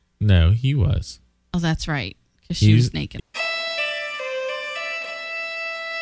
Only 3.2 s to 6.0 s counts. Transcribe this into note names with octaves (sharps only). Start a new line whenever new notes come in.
E5
D5
C5
D5
E5
E5